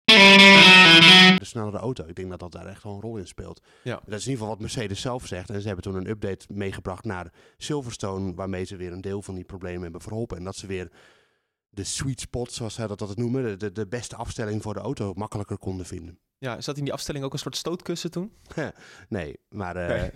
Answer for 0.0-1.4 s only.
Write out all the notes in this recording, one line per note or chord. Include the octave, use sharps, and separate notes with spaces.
A3
G3
G3
E3
F#3
E3
E3
F#3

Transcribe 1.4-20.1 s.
de snellere auto. Ik denk dat dat daar echt wel een rol in speelt. Ja. Dat is in ieder geval wat Mercedes zelf zegt. En ze hebben toen een update meegebracht naar Silverstone, waarmee ze weer een deel van die problemen hebben verholpen. En dat ze weer de sweet spot, zoals zij dat altijd noemen, de, de beste afstelling voor de auto makkelijker konden vinden. Ja, zat in die afstelling ook een soort stootkussen toen? nee, maar uh, nee.